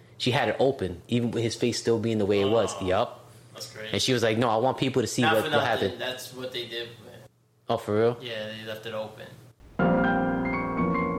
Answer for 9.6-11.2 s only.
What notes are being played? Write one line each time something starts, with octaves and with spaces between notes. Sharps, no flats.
A#1 A#2 G3 C4 F5 F6
F6
G5 G6
C7
C#6 C#7
F2 E3 A#3 C#4 C#6 C#7
C6 C7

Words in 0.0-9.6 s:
she had it open, even with his face still being the way it was. Oh. Yup. That's great. And she was like, no, I want people to see Not what, what happened. That's what they did. Oh, for real? Yeah, they left it open.